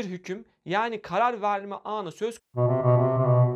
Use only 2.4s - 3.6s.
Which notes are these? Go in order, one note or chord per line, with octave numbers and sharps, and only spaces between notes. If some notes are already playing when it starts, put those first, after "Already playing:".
B2
C3
B2
C3
C3
B2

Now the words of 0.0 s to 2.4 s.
hüküm yani karar verme anı söz